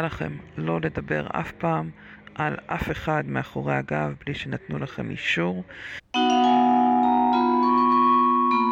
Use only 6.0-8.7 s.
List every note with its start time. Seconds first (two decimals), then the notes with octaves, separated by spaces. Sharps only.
6.14 B3 D#4 F#4 F#5
6.30 F5
6.44 G#5
7.03 A#5
7.33 B3 F4 B5
7.63 C#6
7.77 C#6
7.92 C#6
8.51 A#3 F4 B5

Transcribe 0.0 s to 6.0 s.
לכם לא לדבר אף פעם על אף אחד מאחורי הגב בלי שנתנו לכם אישור.